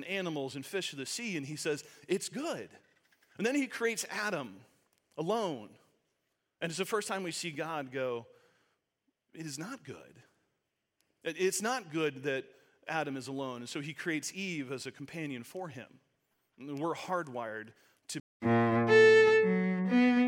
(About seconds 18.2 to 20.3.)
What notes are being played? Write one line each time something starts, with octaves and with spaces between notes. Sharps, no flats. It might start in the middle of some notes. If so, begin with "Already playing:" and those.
A#2
A4
F#3
B3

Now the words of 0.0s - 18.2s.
animals and fish of the sea, and he says it's good. And then he creates Adam alone. And it's the first time we see God go, it is not good. It's not good that Adam is alone. And so he creates Eve as a companion for him. We're hardwired to